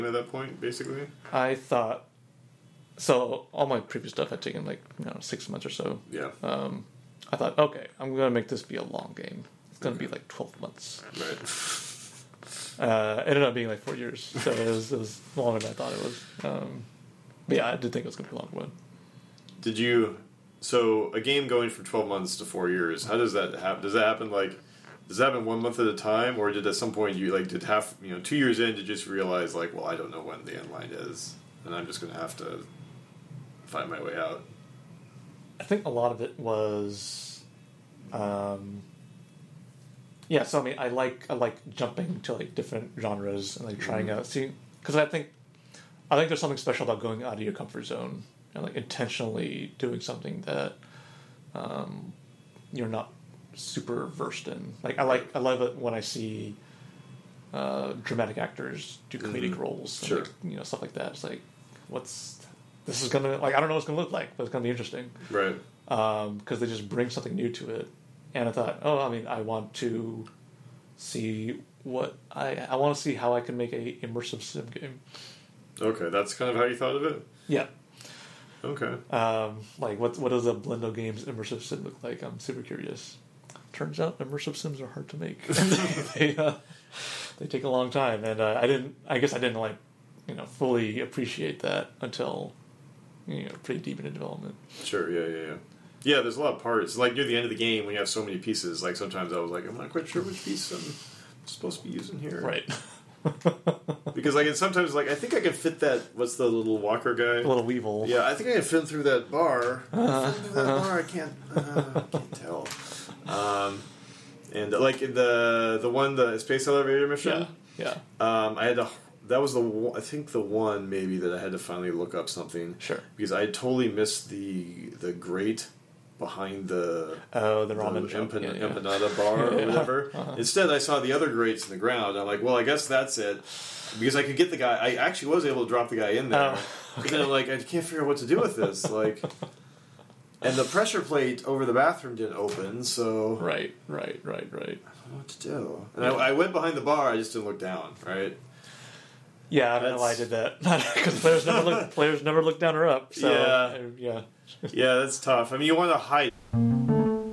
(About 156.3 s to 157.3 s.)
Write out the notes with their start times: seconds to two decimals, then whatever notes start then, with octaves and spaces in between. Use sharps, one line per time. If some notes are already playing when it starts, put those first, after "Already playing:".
156.53 A#2 A#3
156.71 C3
156.88 D3 A3
156.99 A#3
157.06 A3